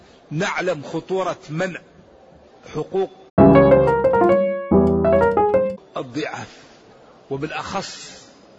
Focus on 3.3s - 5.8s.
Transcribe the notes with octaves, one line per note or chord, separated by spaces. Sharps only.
C#2 C#3 E3 G3 E5
C#5
C5
A#4
C5
A#4
F4
C#5
E2 E3 G3
E5
C#5
A#4
G#4
C5